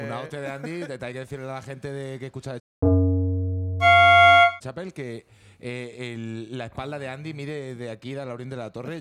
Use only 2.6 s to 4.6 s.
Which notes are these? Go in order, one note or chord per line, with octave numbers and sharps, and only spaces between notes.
F#2
F5 C#6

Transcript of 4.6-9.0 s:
Chapel que eh, el- la espalda de Andy mide de aquí, de la orilla de la torre,